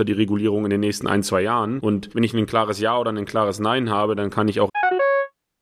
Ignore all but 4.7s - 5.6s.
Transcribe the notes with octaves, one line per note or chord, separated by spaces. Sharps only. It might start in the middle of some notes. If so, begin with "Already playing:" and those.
G#5
F#5
F#4
C#5